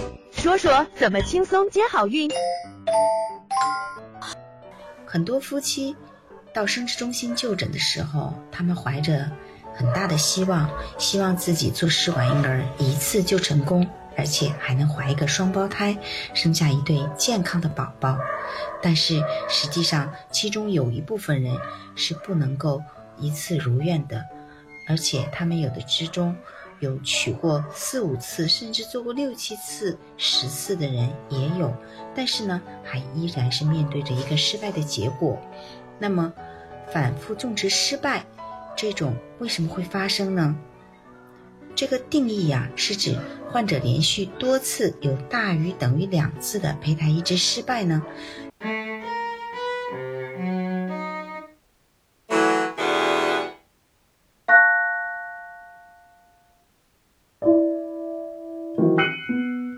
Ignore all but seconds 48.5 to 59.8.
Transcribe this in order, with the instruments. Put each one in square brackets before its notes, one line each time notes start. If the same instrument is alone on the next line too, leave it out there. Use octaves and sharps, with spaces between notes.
[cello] A3
A#4
B4
C3
F#3
D#4
[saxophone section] E3 F#3 A3
D2 B2 E3 G3 G#4 F#5
[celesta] F5 A5 C#6 F#6 A#6
[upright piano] E4 D5
D#3 E3 F#3 C4
E6 F#6 C7 C#7 D#7 F#7
B3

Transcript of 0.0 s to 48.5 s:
说说怎么轻松接好运。很多夫妻到生殖中心就诊的时候，他们怀着很大的希望，希望自己做试管婴儿一次就成功，而且还能怀一个双胞胎，生下一对健康的宝宝。但是实际上，其中有一部分人是不能够一次如愿的，而且他们有的之中。有取过四五次，甚至做过六七次、十次的人也有，但是呢，还依然是面对着一个失败的结果。那么，反复种植失败，这种为什么会发生呢？这个定义呀，是指患者连续多次有大于等于两次的胚胎移植失败呢，